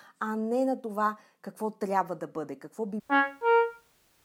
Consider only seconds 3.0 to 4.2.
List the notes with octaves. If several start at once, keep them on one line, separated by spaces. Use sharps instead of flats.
C#4
A#4